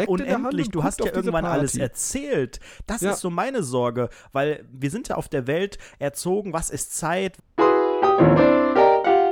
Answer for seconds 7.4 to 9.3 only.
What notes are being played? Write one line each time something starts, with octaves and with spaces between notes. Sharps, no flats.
E4 F#4 G#4 B4 C6 D#6
G4 G5 D#6
A1 D#2 F3 C4 E4 C#5
C4 D4 E4 C5 D5
G4 A#4 D5 D#5 G5 A#5
F4 G4 F5 F#5